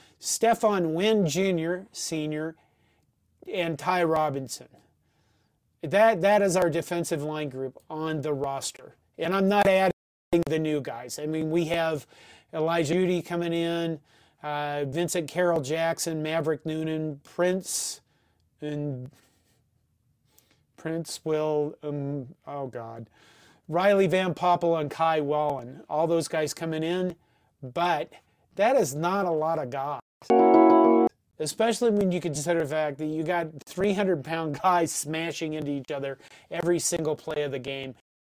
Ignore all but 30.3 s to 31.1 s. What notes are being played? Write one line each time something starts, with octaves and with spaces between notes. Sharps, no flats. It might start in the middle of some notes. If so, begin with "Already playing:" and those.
Already playing: A#3 C#4 F#4 C#5
E4
E4
E4
A#3